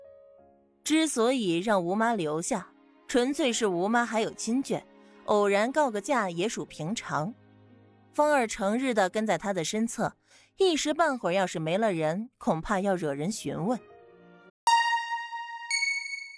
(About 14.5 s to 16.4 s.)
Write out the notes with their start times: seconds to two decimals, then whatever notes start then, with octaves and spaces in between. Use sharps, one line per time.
14.67 A#5
15.71 C#7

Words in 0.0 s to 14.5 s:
之所以让吴妈留下，纯粹是吴妈还有亲眷，偶然告个假也属平常。芳儿成日的跟在他的身侧，一时半会儿要是没了人，恐怕要惹人询问。